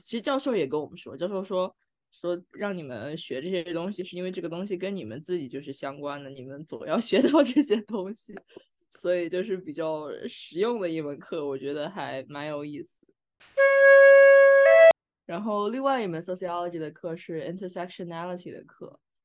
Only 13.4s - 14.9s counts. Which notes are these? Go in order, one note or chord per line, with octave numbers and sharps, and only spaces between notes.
C#5
E5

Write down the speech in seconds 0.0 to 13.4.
其实教授也跟我们说，教授说说让你们学这些东西，是因为这个东西跟你们自己就是相关的，你们总要 学到这些东西，所以就是比较实用的一门课，我觉得还蛮有意思。